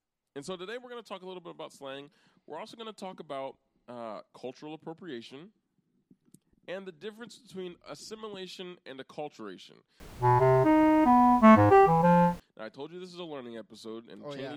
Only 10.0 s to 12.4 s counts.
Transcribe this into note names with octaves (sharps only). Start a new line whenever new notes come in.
B2
C3
D#4
B3
A3
G#2
G4
E3
F3